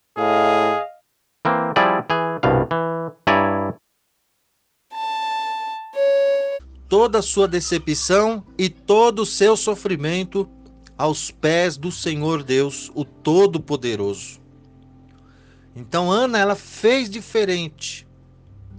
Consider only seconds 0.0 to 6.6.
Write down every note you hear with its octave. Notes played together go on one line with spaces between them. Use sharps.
A2 G#4 D#5 F5
E3 A#3 C4
F3 G3 C4 E4 G#4 D5
E3 G#4
C2 G2 B2 F5
E3
G2 E4 C#5 D5 G#5 A#5
A5
C#5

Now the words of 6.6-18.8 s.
toda a sua decepção e todo o seu sofrimento aos pés do Senhor Deus, o Todo-Poderoso. Então Ana ela fez diferente.